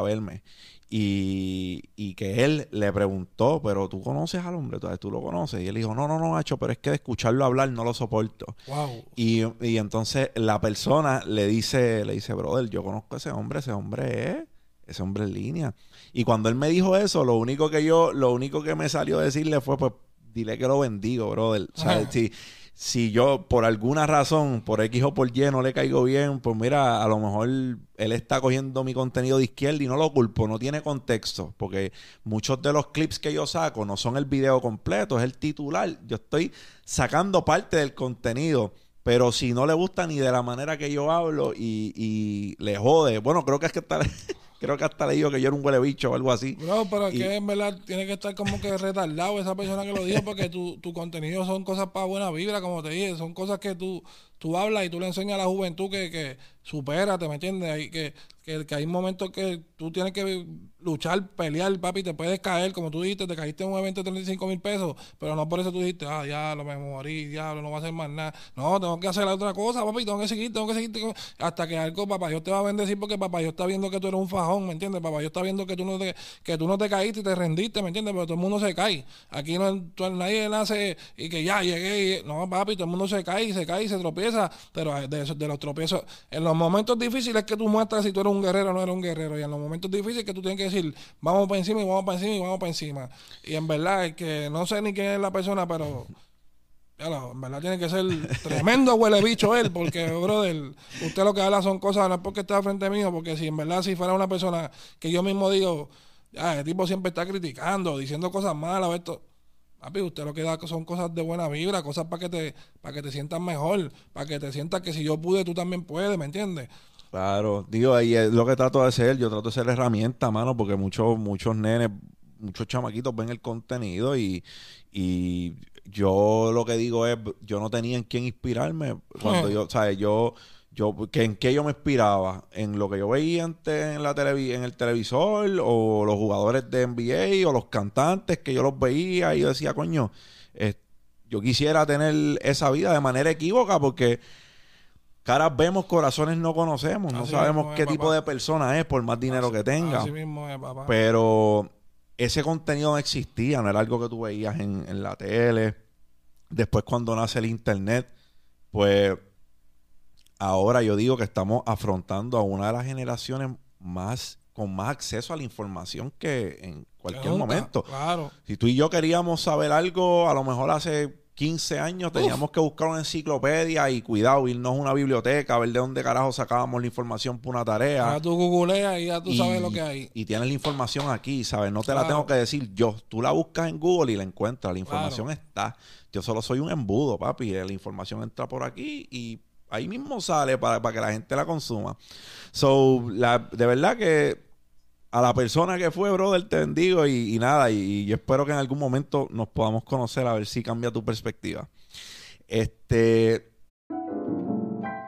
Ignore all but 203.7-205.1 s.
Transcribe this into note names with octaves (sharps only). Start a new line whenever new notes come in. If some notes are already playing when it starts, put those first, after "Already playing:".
E4 F#5
G#3 C4 D4 F4 G4 B4
F#2 C3 D#3 E3 D4 F4
A#2 C#3 E3 F#3 G3 A3
E5 G5 B5 C6 G6 B6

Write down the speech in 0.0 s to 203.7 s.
verme. Y, y que él le preguntó, pero tú conoces al hombre, tú, tú lo conoces. Y él dijo, no, no, no, Hacho, pero es que de escucharlo hablar no lo soporto. Wow. Y, y entonces la persona le dice, le dice, brother, yo conozco a ese hombre, ese hombre es, ese hombre en línea. Y cuando él me dijo eso, lo único que yo, lo único que me salió a decirle fue, pues, dile que lo bendigo, brother. O sea, si, si yo por alguna razón, por X o por Y, no le caigo bien, pues mira, a lo mejor él está cogiendo mi contenido de izquierda y no lo culpo, no tiene contexto, porque muchos de los clips que yo saco no son el video completo, es el titular. Yo estoy sacando parte del contenido. Pero si no le gusta ni de la manera que yo hablo y, y le jode, bueno, creo que es que está, creo que hasta le dijo que yo era un huele bicho o algo así. Bro, pero es que en verdad tiene que estar como que retardado esa persona que lo dijo porque tu, tu contenido son cosas para buena vibra, como te dije, son cosas que tú, tú hablas y tú le enseñas a la juventud que, que supérate, ¿me entiendes? Hay, que, que, que hay momentos que tú tienes que luchar, pelear, papi, te puedes caer, como tú dijiste, te caíste en un evento de 35 mil pesos, pero no por eso tú dijiste, ah, ya, lo me morí, diablo, no va a hacer más nada. No, tengo que hacer la otra cosa, papi, tengo que seguir, tengo que seguir, hasta que algo, papá, Dios te va a bendecir porque papá, Dios está viendo que tú eres un fajón, ¿me entiendes? Papá, Dios está viendo que tú no te, que tú no te caíste y te rendiste, ¿me entiendes? Pero todo el mundo se cae. Aquí no, nadie nace y que ya llegué, y- no, papi, todo el mundo se cae y se cae y se tropieza, pero de, esos- de los tropiezos, en los momentos difíciles que tú muestras si tú eres un guerrero o no eres un guerrero, y en los momentos difíciles que tú tienes que decir, vamos para encima y vamos para encima y vamos para encima. Y en verdad es que no sé ni quién es la persona, pero en verdad tiene que ser tremendo huele bicho él, porque, brother, usted lo que habla son cosas, no es porque está frente mío, porque si en verdad si fuera una persona que yo mismo digo, ah, el tipo siempre está criticando, diciendo cosas malas esto. Papi, usted lo que da son cosas de buena vibra, cosas para que te, para que te sientas mejor, para que te sientas que si yo pude, tú también puedes, ¿me entiendes? Claro, digo, ahí es lo que trato de hacer, yo trato de ser herramienta, mano, porque muchos, muchos nenes, muchos chamaquitos ven el contenido y, y yo lo que digo es, yo no tenía en quién inspirarme cuando Hmm. yo, ¿sabes? Yo, yo, que ¿en qué yo me inspiraba? ¿En lo que yo veía antes en la televi en el televisor o los jugadores de NBA o los cantantes que yo los veía y yo decía, coño, eh, yo quisiera tener esa vida de manera equívoca porque caras vemos, corazones no conocemos, no Así sabemos es, qué papá. tipo de persona es por más dinero que tenga. Así mismo es, papá. Pero ese contenido no existía, no era algo que tú veías en, en la tele. Después cuando nace el internet, pues ahora yo digo que estamos afrontando a una de las generaciones más con más acceso a la información que en cualquier momento. Claro. Si tú y yo queríamos saber algo, a lo mejor hace 15 años teníamos que buscar una enciclopedia y cuidado, irnos a una biblioteca, a ver de dónde carajo sacábamos la información para una tarea. Ya tú googleas y ya tú Y- sabes lo que hay. Y tienes la información aquí, ¿sabes? No te la tengo que decir yo. Tú la buscas en Google y la encuentras. La información está. Yo solo soy un embudo, papi. La información entra por aquí y ahí mismo sale para, para que la gente la consuma. So, la, de verdad que a la persona que fue, brother, te bendigo y, y nada. Y, y yo espero que en algún momento nos podamos conocer a ver si cambia tu perspectiva. Este,